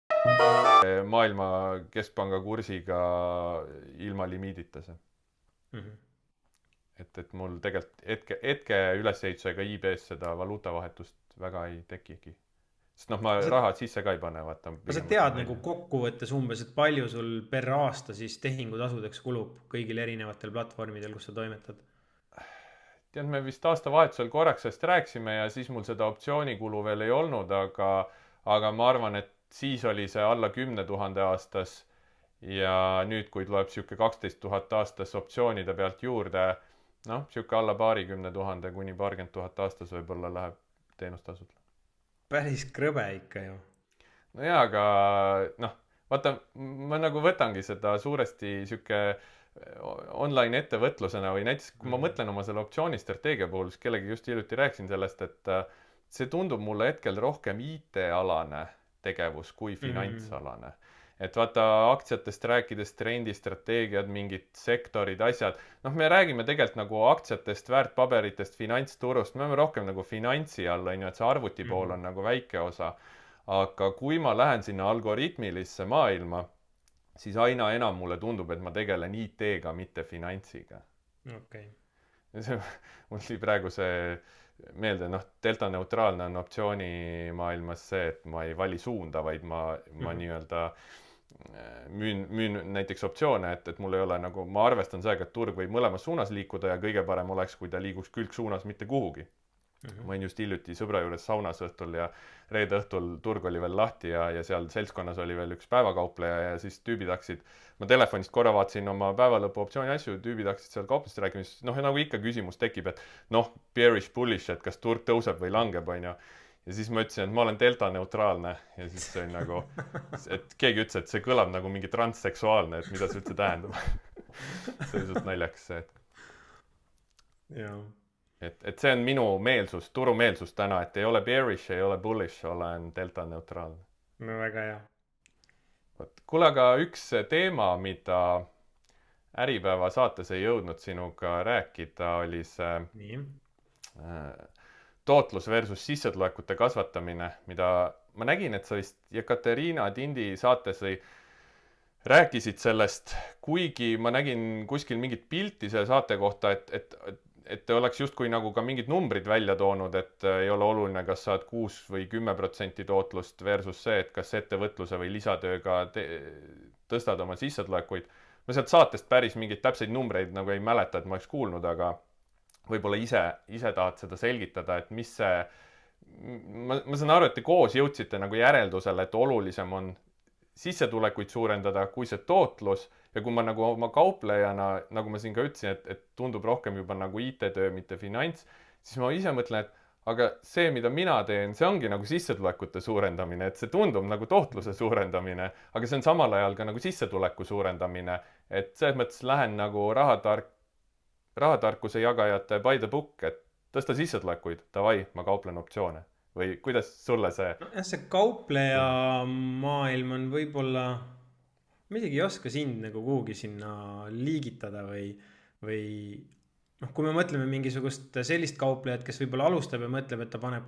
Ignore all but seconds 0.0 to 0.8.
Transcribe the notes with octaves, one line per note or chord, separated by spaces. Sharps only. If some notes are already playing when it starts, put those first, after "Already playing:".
D#5 E5
B2 D#5
B3 F#4 A#4 F5 B5 D#6
E5
E4 G4 A4 D5 D6